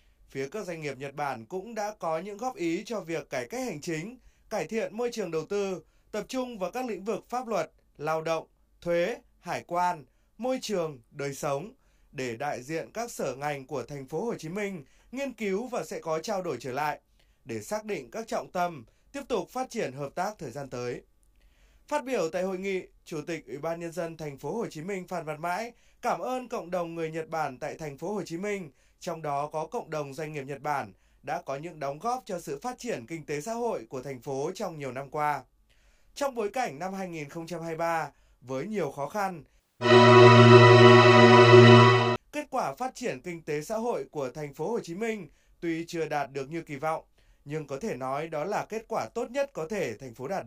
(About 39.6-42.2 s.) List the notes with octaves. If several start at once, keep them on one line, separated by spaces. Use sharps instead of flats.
A#2 F#4 D#5 B5 E6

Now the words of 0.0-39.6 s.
Phía các doanh nghiệp Nhật Bản cũng đã có những góp ý cho việc cải cách hành chính, cải thiện môi trường đầu tư, tập trung vào các lĩnh vực pháp luật, lao động, thuế, hải quan, môi trường, đời sống để đại diện các sở ngành của thành phố Hồ Chí Minh nghiên cứu và sẽ có trao đổi trở lại để xác định các trọng tâm, tiếp tục phát triển hợp tác thời gian tới. Phát biểu tại hội nghị, Chủ tịch Ủy ban nhân dân thành phố Hồ Chí Minh Phan Văn Mãi cảm ơn cộng đồng người Nhật Bản tại thành phố Hồ Chí Minh, trong đó có cộng đồng doanh nghiệp Nhật Bản đã có những đóng góp cho sự phát triển kinh tế xã hội của thành phố trong nhiều năm qua. Trong bối cảnh năm 2023 với nhiều khó khăn,